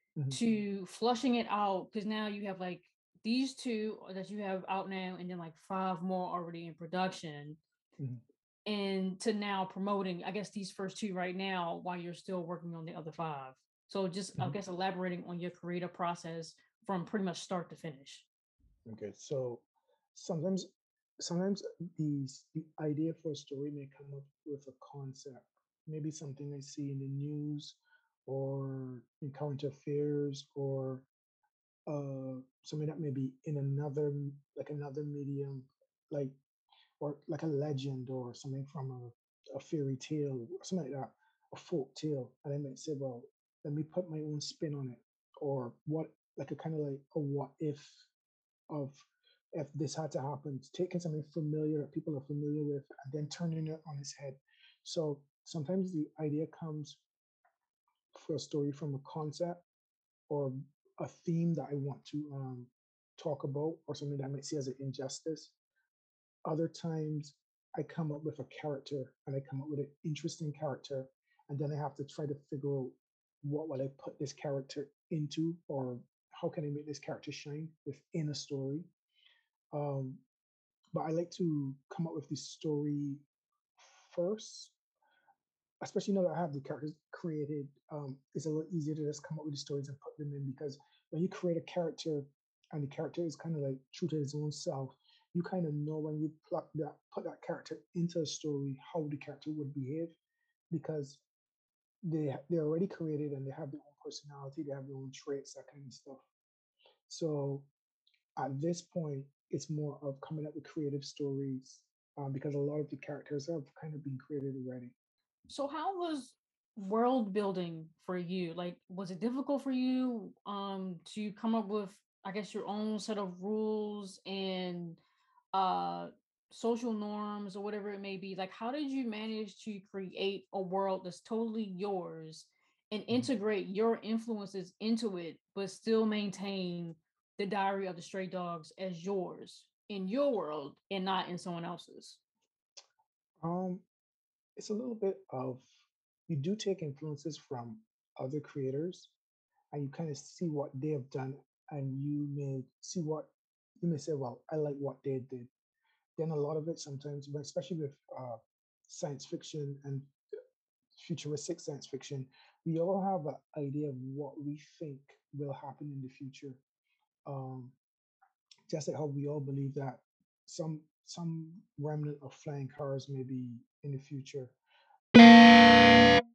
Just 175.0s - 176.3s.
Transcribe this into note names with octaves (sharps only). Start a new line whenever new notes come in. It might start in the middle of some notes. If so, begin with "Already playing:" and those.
A#3 B4 F5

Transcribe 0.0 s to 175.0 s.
Mhm. to flushing it out because now you have like these two that you have out now, and then like five more already in production, Mhm. and to now promoting, I guess these first two right now while you're still working on the other five. So just I Mhm. guess elaborating on your creative process from pretty much start to finish. Okay, so sometimes sometimes the idea for a story may come up with a concept, maybe something I see in the news or in current affairs or uh something that may be in another like another medium, like or like a legend or something from a, a fairy tale or something like that, a folk tale. And I might say, well, let me put my own spin on it. Or what like a kind of like a what if of if this had to happen, taking something familiar that people are familiar with and then turning it on its head. So sometimes the idea comes for a story from a concept or a theme that I want to um, talk about or something that I might see as an injustice. Other times I come up with a character and I come up with an interesting character and then I have to try to figure out what will I put this character into or how can I make this character shine within a story. Um, but I like to come up with the story first, especially now that I have the characters created. Um, it's a little easier to just come up with the stories and put them in because when you create a character and the character is kind of like true to his own self, you kind of know when you pluck that put that character into a story how the character would behave because they they're already created and they have their own personality, they have their own traits, that kind of stuff. So at this point, it's more of coming up with creative stories um, because a lot of the characters have kind of been created already. So how was world building for you? Like, was it difficult for you um to come up with, I guess, your own set of rules and uh social norms or whatever it may be? Like, how did you manage to create a world that's totally yours and Mhm. integrate your influences into it, but still maintain the diary of the stray dogs as yours in your world and not in someone else's? Um, it's a little bit of you do take influences from other creators and you kind of see what they have done and you may see what you may say, well, I like what they did. Then a lot of it sometimes, but especially with uh, science fiction and futuristic science fiction, we all have an idea of what we think will happen in the future. Um, just like how we all believe that some some remnant of flying cars may be in the future,